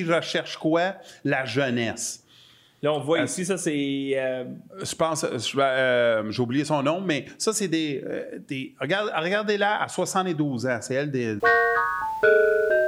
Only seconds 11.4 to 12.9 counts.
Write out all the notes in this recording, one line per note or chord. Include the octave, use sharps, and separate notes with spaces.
A#4 F5 C#6 F#6 G6 A#6
A#5 C#6 D#6 F#6 G#6
A5
G#4 A4 D#5 F6 F#6
F#4 D#5 G6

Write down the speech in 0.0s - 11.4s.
recherche quoi? La jeunesse. Là, on voit Euh, ici, ça, c'est. euh, Je pense, euh, j'ai oublié son nom, mais ça, c'est des. euh, des regarde, regardez-la à 72 ans, c'est elle des.